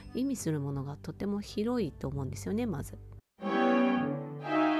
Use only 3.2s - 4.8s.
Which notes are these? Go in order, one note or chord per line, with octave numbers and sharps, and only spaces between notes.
G3 B3 C#4 E4 C#5 G5
D3
D#4 F#4 E5 F5 G5 G#5